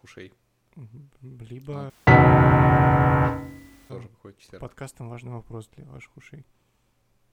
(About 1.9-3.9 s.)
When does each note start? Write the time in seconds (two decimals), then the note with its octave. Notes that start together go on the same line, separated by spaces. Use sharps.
2.07 F#1 B1 E2 B6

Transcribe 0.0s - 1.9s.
ушей. Либо